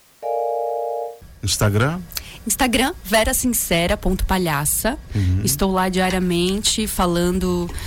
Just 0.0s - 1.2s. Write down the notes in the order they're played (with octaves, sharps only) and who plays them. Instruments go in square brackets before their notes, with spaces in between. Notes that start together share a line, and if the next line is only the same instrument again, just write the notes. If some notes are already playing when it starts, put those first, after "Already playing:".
[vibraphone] A4 A#4 D5 D#5 F5 G#5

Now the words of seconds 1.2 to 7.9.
Instagram? Instagram, verasincera.palhaça. Uhum. Estou lá diariamente falando